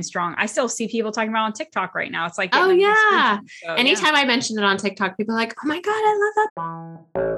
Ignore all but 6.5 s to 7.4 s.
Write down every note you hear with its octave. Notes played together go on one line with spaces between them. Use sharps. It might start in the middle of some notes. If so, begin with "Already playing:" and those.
E3
A1